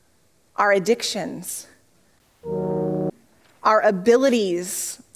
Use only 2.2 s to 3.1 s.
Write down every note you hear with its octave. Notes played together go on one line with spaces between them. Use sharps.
D#2 D#3 F#3 A#4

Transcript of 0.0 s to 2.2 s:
our addictions,